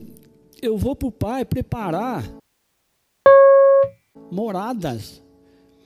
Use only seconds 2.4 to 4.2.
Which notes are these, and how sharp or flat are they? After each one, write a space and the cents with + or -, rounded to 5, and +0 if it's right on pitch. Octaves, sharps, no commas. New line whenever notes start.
C#5 -20